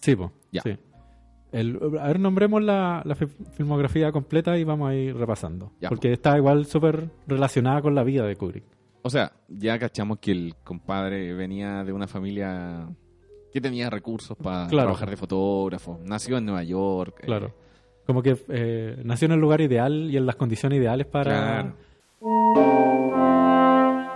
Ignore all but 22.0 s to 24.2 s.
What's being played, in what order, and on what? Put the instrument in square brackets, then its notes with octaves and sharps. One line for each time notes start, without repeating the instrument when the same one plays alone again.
[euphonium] A3 [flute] A#5
[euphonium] C3 [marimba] C#4 A4 D#5 [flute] G5
[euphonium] F2 [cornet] C4 [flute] E5